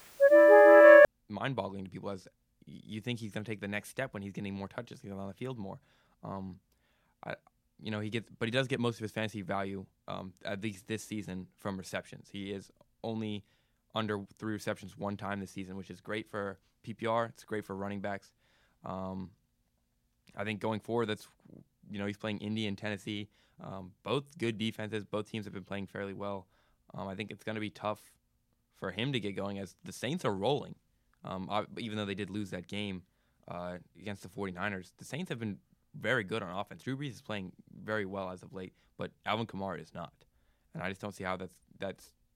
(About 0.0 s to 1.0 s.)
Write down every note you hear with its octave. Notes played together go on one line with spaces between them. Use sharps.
C#5
E4 D5
G#4
E4
C#5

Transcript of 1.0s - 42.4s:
mind-boggling to people. As you think he's going to take the next step when he's getting more touches, he's on the field more. Um, I, you know, he gets, but he does get most of his fantasy value, um, at least this season, from receptions. He is only under three receptions one time this season, which is great for PPR. It's great for running backs. Um, I think going forward, that's you know he's playing Indy and Tennessee, um, both good defenses. Both teams have been playing fairly well. Um, I think it's going to be tough for him to get going as the Saints are rolling. Um, I, even though they did lose that game uh, against the 49ers, the Saints have been very good on offense. Drew Brees is playing very well as of late, but Alvin Kamara is not, and I just don't see how that's that's